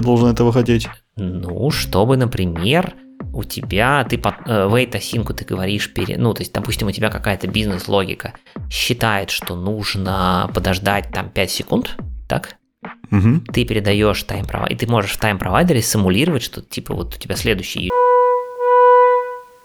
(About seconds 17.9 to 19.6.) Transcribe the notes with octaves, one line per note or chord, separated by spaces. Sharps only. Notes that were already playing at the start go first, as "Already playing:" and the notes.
Already playing: B4
B4